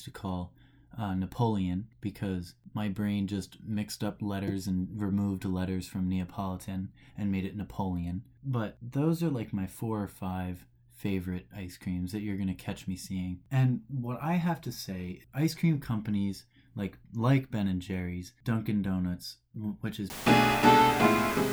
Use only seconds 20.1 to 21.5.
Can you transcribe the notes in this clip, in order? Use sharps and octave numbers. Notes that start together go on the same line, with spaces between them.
B1 B2 A3 D4 G#4
C2 B2 G#3 D4 A4
A2 G#3 B3 E4 F4
C3 G#3